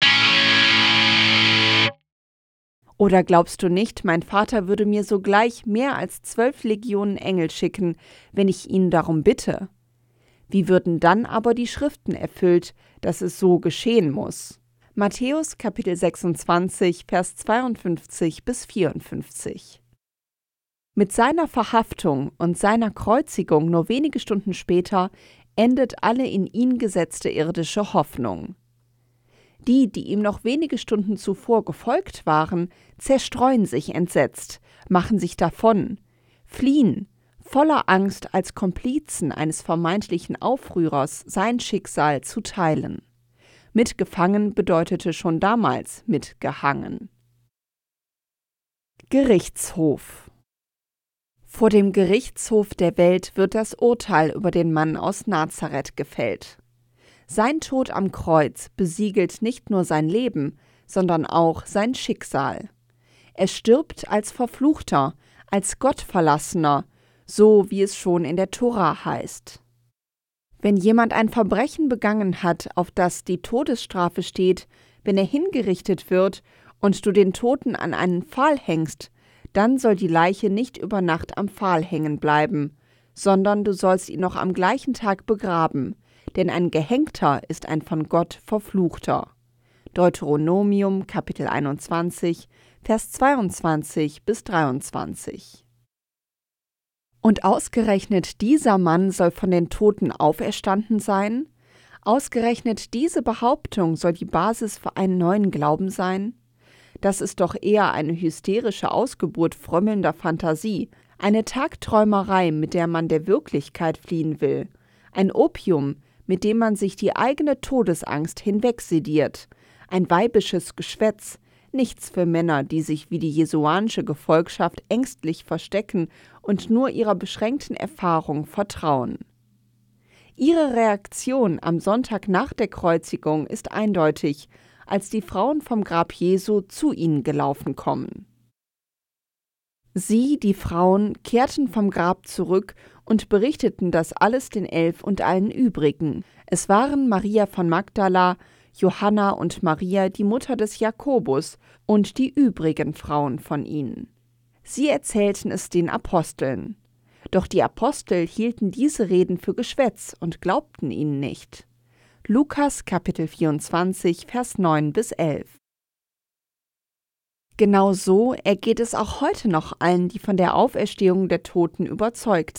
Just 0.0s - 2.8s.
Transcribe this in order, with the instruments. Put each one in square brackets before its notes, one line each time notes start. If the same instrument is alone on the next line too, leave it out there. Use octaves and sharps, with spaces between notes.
[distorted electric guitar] A2 C#4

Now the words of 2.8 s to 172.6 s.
Oder glaubst du nicht, mein Vater würde mir sogleich mehr als zwölf Legionen Engel schicken, wenn ich ihn darum bitte? Wie würden dann aber die Schriften erfüllt, dass es so geschehen muss? Matthäus Kapitel 26, Vers 52 bis 54. Mit seiner Verhaftung und seiner Kreuzigung nur wenige Stunden später endet alle in ihn gesetzte irdische Hoffnung. Die, die ihm noch wenige Stunden zuvor gefolgt waren, zerstreuen sich entsetzt, machen sich davon, fliehen, voller Angst als Komplizen eines vermeintlichen Aufrührers sein Schicksal zu teilen. Mitgefangen bedeutete schon damals mitgehangen. Gerichtshof Vor dem Gerichtshof der Welt wird das Urteil über den Mann aus Nazareth gefällt. Sein Tod am Kreuz besiegelt nicht nur sein Leben, sondern auch sein Schicksal. Er stirbt als Verfluchter, als Gottverlassener, so wie es schon in der Tora heißt. Wenn jemand ein Verbrechen begangen hat, auf das die Todesstrafe steht, wenn er hingerichtet wird und du den Toten an einen Pfahl hängst, dann soll die Leiche nicht über Nacht am Pfahl hängen bleiben, sondern du sollst ihn noch am gleichen Tag begraben, denn ein Gehängter ist ein von Gott verfluchter. Deuteronomium Kapitel 21, Vers 22 bis 23. Und ausgerechnet dieser Mann soll von den Toten auferstanden sein? Ausgerechnet diese Behauptung soll die Basis für einen neuen Glauben sein? Das ist doch eher eine hysterische Ausgeburt frömmelnder Fantasie, eine Tagträumerei, mit der man der Wirklichkeit fliehen will, ein Opium, mit dem man sich die eigene Todesangst hinwegsediert, ein weibisches Geschwätz, nichts für Männer, die sich wie die jesuanische Gefolgschaft ängstlich verstecken und nur ihrer beschränkten Erfahrung vertrauen. Ihre Reaktion am Sonntag nach der Kreuzigung ist eindeutig, als die Frauen vom Grab Jesu zu ihnen gelaufen kommen. Sie, die Frauen, kehrten vom Grab zurück und berichteten das alles den Elf und allen übrigen. Es waren Maria von Magdala, Johanna und Maria, die Mutter des Jakobus, und die übrigen Frauen von ihnen. Sie erzählten es den Aposteln. Doch die Apostel hielten diese Reden für Geschwätz und glaubten ihnen nicht. Lukas Kapitel 24, Vers 9 bis 11. Genau so ergeht es auch heute noch allen, die von der Auferstehung der Toten überzeugt